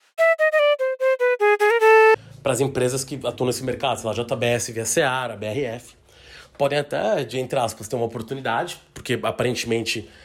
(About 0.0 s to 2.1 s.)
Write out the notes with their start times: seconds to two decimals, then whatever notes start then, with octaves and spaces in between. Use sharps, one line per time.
0.18 E5
0.39 D#5
0.52 D#5
0.59 D5
0.79 C5
1.00 C5
1.20 B4
1.40 G#4
1.60 G#4
1.71 A#4
1.80 A4